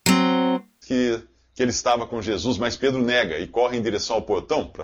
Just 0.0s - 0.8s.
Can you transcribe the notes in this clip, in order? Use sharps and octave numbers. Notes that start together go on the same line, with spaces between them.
F#3 C4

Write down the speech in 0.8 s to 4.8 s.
que, que ele estava com Jesus, mas Pedro nega e corre em direção ao portão para